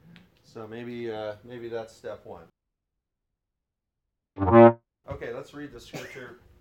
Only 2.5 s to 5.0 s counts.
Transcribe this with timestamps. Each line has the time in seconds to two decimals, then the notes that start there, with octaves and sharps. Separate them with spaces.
4.39 G2
4.44 F#2
4.50 A#2